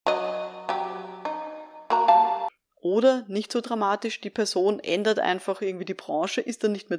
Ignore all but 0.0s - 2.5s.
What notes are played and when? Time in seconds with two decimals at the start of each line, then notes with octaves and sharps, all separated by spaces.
0.06 F#3 D#5
0.69 F#3 G4
1.25 D#4
1.90 A#3 F#4 A#5
2.08 G3 F5 A5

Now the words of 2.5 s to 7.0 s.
Oder nicht so dramatisch, die Person ändert einfach irgendwie die Branche, ist dann nicht mehr